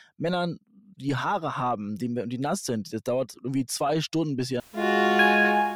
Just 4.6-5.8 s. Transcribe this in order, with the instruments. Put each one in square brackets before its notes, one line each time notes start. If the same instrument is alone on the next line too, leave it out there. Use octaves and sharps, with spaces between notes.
[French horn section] G#3 [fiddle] F4 F#4
[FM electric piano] G#5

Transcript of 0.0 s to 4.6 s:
Männern die Haare haben, die, die nass sind, das dauert irgendwie zwei Stunden, bis sie in